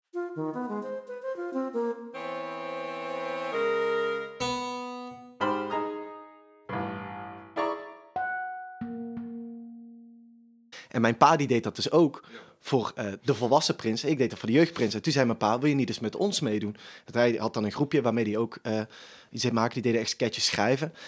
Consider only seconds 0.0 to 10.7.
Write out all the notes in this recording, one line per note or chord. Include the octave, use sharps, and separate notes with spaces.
F4
D#3
B3
G#3
C5
B4
C5
F4
C4
A#3
E3 B3 C4 C5 C#5
C#3 G#3 A#4
B3
G#2 G4 C5 B5 F6
D#4 G#4 A#5 D#6
A1 G2
E4 G#4 D5 A#5 C#6
F#5
A#3
A#3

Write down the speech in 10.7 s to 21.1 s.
En mijn pa die deed dat dus ook voor eh, de volwassen prins. Ik deed dat voor de jeugdprins. En toen zei mijn pa, wil je niet eens met ons meedoen? Dat hij had dan een groepje waarmee hij ook uh, iets deed maken. Die deden echt sketches schrijven.